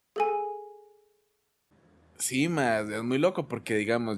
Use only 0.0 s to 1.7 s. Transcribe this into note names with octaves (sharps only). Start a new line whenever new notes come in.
G#4 A4 G#5